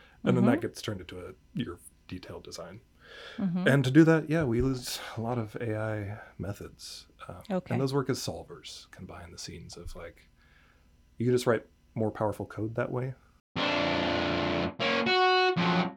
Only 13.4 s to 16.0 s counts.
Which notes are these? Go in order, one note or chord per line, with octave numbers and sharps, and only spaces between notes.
F2 D4
A#3 C#4
F#4
F2 F#3